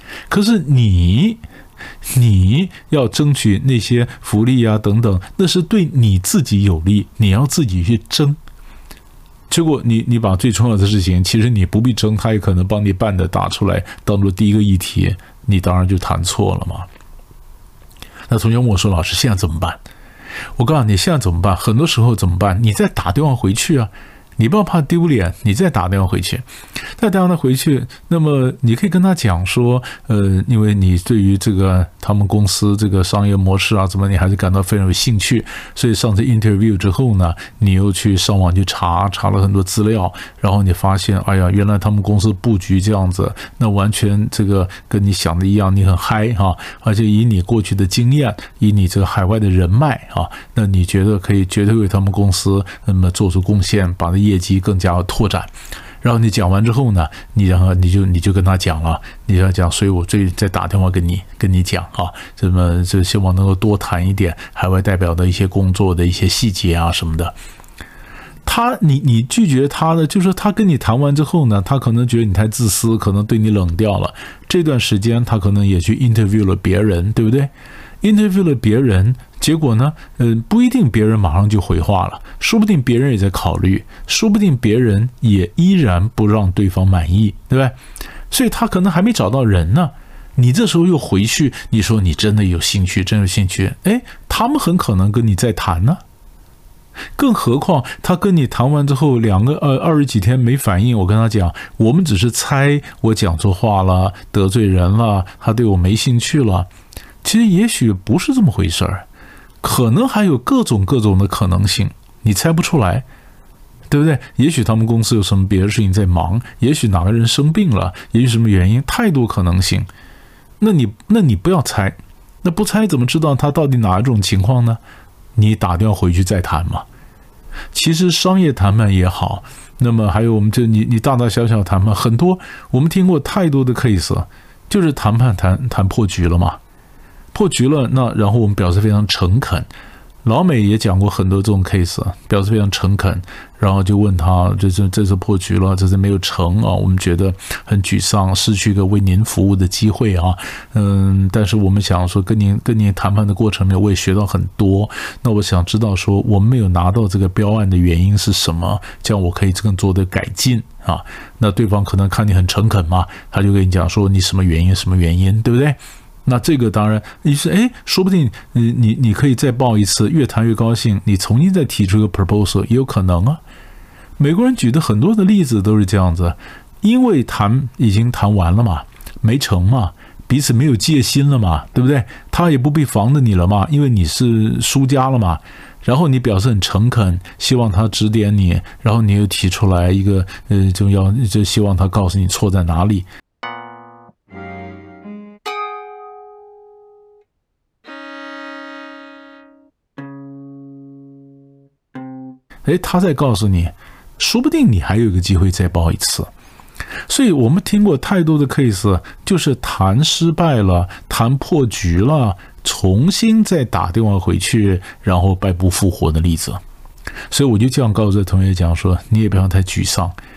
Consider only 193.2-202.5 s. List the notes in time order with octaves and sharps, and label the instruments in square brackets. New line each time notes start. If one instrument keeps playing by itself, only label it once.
[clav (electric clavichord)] A#2 B3 A#4 F#5
[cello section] F#2 G#3 C#4 D#4 G4 F5
G#3
[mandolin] G#4 F#5 G5 D#6
[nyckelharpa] C#4 D#4
[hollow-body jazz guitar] C#3
C3